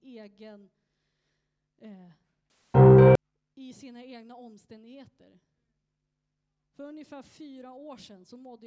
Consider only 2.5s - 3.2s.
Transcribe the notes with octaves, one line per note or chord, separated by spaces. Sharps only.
C2 C3 G3 C4 A#4
C5